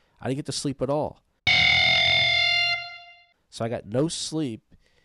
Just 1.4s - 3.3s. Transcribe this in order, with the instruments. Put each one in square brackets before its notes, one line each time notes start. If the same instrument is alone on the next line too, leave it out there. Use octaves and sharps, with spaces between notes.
[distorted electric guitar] F5 F#5